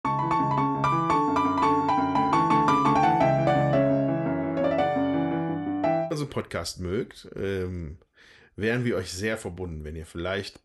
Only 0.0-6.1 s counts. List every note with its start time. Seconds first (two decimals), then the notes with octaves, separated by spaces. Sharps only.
0.05 C#2 A5 C#6
0.19 E3 B5
0.31 A5 C#6
0.40 C#2
0.51 B5
0.57 C#3 A5 C#6
0.75 C#2
0.84 B5 D6
0.92 E3
1.10 D3 A5 C#6
1.27 F#2
1.36 B5 D6
1.45 F#2
1.58 B5
1.62 D3 A5 C#6
1.80 D3
1.89 G5 B5
1.97 F#2
2.15 D2 G5 B5
2.33 E3 A5 C#6
2.50 D2 A5 C#6
2.68 C#3 B5 D6
2.85 D2 A5 C#6
2.95 G5
3.03 E3 F#5 A5
3.20 C#2 E5 G5
3.38 E3
3.47 D5 F#5
3.55 C#2
3.73 C#3 C#5 E5
3.90 C#2
4.08 E3
4.26 F#2
4.43 E3
4.57 C#5
4.61 F#2 D5
4.71 E5
4.78 C#3 D5 F#5
4.96 F#2
5.14 E3
5.31 E3
5.48 G2
5.66 G2
5.84 E3 E5 G5